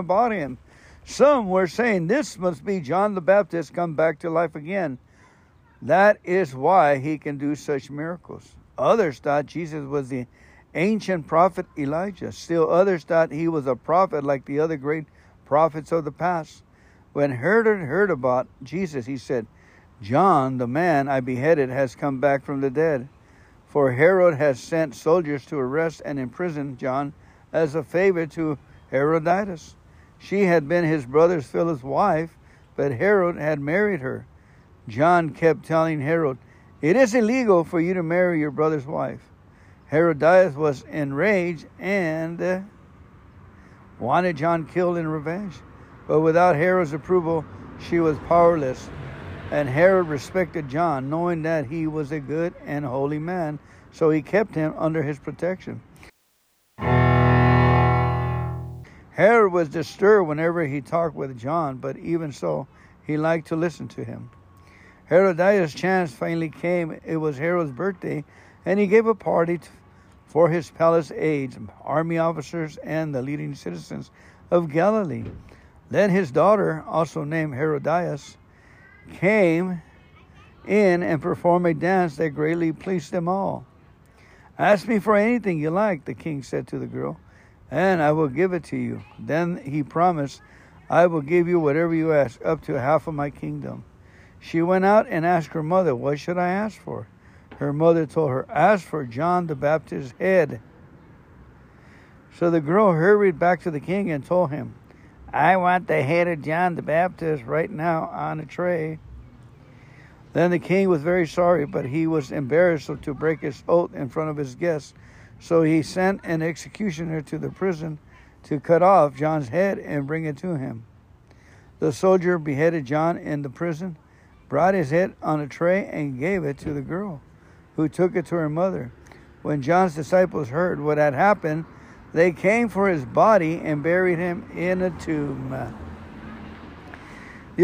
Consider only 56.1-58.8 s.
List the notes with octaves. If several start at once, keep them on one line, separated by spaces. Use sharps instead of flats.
E2 B2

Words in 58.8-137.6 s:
Herod was disturbed whenever he talked with John, but even so, he liked to listen to him. Herodias' chance finally came. It was Herod's birthday, and he gave a party for his palace aides, army officers, and the leading citizens of Galilee. Then his daughter, also named Herodias, came in and performed a dance that greatly pleased them all. Ask me for anything you like, the king said to the girl, and I will give it to you. Then he promised, I will give you whatever you ask, up to half of my kingdom. She went out and asked her mother, What should I ask for? Her mother told her, Ask for John the Baptist's head. So the girl hurried back to the king and told him, I want the head of John the Baptist right now on a tray. Then the king was very sorry, but he was embarrassed to break his oath in front of his guests. So he sent an executioner to the prison to cut off John's head and bring it to him. The soldier beheaded John in the prison, brought his head on a tray, and gave it to the girl, who took it to her mother. When John's disciples heard what had happened, they came for his body and buried him in a tomb. The